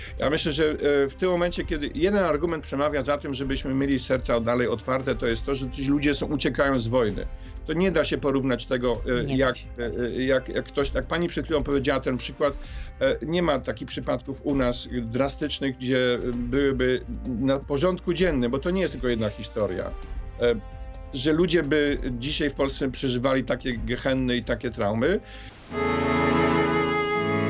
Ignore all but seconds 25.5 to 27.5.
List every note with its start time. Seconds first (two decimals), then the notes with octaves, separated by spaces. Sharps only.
25.71 E2 C#3 E3 A3 G#4
26.06 G#4
27.13 G#2 E3 A3 C#4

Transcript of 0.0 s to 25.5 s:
Ja myślę, że e, w tym momencie, kiedy jeden argument przemawia za tym, żebyśmy mieli serca dalej otwarte, to jest to, że ci ludzie są, uciekają z wojny. To nie da się porównać tego, e, jak, e, jak, jak ktoś, tak pani przed chwilą powiedziała ten przykład, nie ma takich przypadków u nas drastycznych, gdzie byłyby na porządku dziennym, bo to nie jest tylko jedna historia że ludzie by dzisiaj w Polsce przeżywali takie gehenny i takie traumy.